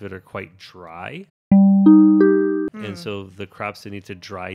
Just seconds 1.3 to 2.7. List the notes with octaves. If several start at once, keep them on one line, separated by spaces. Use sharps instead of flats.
G3
D#4
G4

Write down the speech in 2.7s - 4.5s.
and so the crops that need to dry